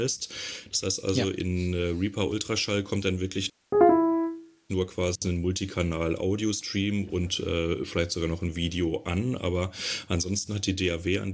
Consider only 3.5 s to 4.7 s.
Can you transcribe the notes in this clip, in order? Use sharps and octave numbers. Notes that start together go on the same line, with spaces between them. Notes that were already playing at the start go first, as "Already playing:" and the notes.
G#4
F4
E4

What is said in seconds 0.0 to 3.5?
lässt. Das heißt also, ja. in äh, Reaper Ultraschall kommt dann wirklich